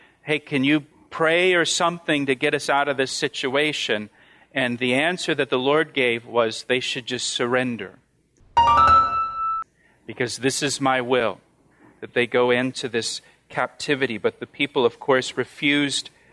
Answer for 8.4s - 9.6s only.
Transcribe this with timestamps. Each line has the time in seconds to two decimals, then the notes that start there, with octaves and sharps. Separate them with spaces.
8.57 A#5
8.67 D6
8.77 E6
8.87 E6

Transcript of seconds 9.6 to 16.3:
because this is my will that they go into this captivity. But the people, of course, refused